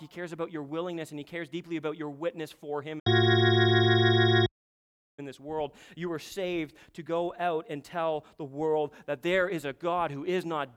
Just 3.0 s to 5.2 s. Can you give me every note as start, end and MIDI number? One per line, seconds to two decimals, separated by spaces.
3.06 4.46 45
3.06 4.46 65
3.06 4.46 66
3.06 4.46 92
3.06 4.46 94